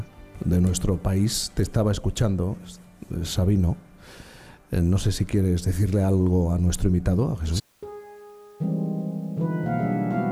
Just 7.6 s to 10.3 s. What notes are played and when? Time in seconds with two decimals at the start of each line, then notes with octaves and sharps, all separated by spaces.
7.83 G#4
8.60 D#3 E3 G3 G#3 C4
9.37 D3 E3 F3 D#4 E4 B4
9.63 B2 A#3 F5 F#5
9.79 F#3 G3 D4 G#4 E5
10.11 G#3 B3 E4 F#4 F5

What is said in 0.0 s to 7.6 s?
de nuestro país, te estaba escuchando, Sabino eh, no sé si quieres decirle algo a nuestro invitado, a Jesús.